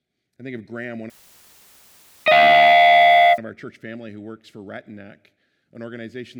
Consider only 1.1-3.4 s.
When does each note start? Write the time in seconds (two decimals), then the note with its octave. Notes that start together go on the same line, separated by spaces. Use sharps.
2.28 D#5 F5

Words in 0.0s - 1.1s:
I think of Graham, one